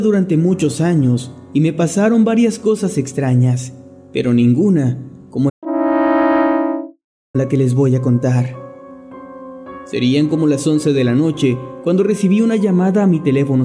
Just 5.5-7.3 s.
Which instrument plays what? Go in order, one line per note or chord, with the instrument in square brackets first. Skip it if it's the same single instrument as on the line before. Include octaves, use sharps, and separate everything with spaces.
[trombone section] C#4 D#4 E4